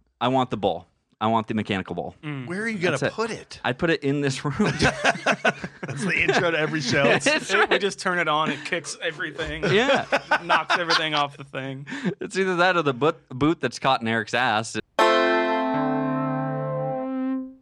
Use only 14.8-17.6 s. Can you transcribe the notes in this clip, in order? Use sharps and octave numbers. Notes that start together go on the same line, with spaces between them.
A3 C4 F4 A4 C6 G6
D3